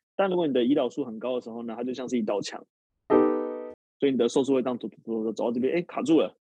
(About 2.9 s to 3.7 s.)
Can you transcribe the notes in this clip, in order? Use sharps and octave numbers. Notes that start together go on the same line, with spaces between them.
B3 D#4 G4 A4 D#5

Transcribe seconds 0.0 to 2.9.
但如果你的胰岛素很高的时候呢，它就像是一道墙，